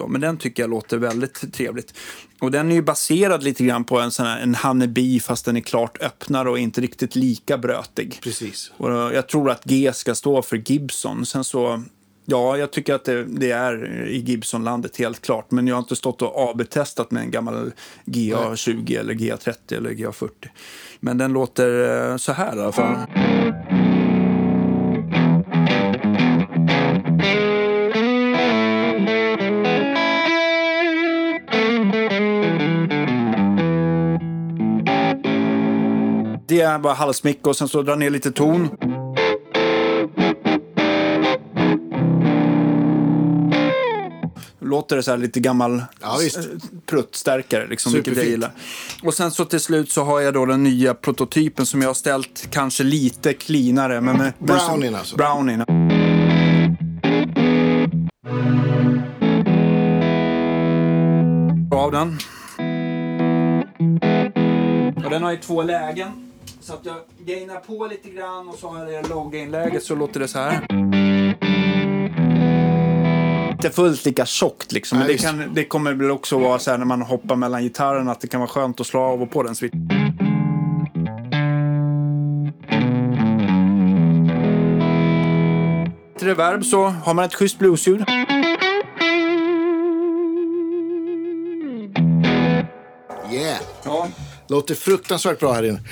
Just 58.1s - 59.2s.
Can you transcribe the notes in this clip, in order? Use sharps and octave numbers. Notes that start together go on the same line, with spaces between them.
B2 D3 B3